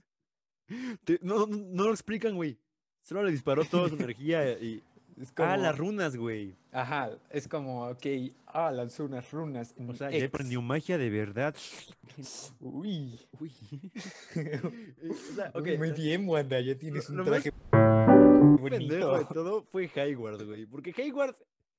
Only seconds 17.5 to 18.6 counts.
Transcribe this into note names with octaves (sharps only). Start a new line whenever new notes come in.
A2
F#3 B3 D4 G4
D3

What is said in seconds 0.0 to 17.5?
Te- no, no, no lo explican, güey. Solo le disparó toda su energía y Es como, Ah, las runas, güey. Ajá, es como, ok, ah, lanzó unas runas. en O sea, ya aprendió magia de verdad. Uy. Uy. o sea, ok, Muy o sea, bien, Wanda, ya tienes lo- un lo más traje